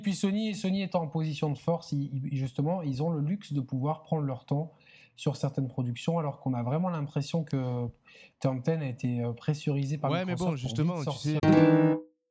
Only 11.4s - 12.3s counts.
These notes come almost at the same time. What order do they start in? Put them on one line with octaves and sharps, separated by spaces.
D#3 F#3 E3 D4